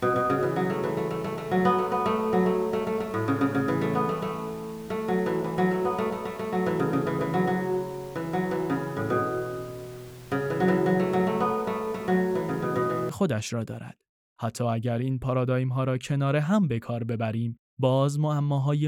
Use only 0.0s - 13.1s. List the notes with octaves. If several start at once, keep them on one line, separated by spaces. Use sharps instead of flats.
B2
B2
C#3
E3
F#3
A3
E3
A3
A3
A3
A3
F#3
B3
A3
B3
A3
F#3
A3
A3
A3
A3
A2
C#3
C#3
C#3
E3
A3
B3
A3
A3
A3
F#3
E3
E3
F#3
A3
B3
A3
A3
A3
A3
F#3
E3
C#3
C#3
E3
E3
F#3
F#3
E3
F#3
E3
C#3
A2
B2
C#3
E3
F#3
E3
F#3
A3
F#3
A3
B3
A3
A3
F#3
E3
C#3
B2
B2
E3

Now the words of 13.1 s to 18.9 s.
خودش را دارد. حتی اگر این پارادایم ها را کنار هم به کار ببریم باز معماهای